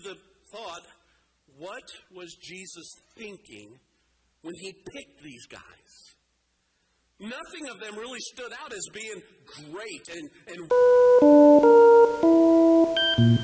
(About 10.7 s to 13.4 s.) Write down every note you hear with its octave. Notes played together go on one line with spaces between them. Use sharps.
B4
D4
A#4
E4
G6
A#2